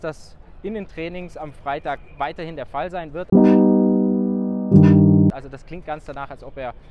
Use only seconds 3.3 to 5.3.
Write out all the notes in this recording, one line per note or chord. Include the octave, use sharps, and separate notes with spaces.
G3 B3 D#4
G2 D#3 G3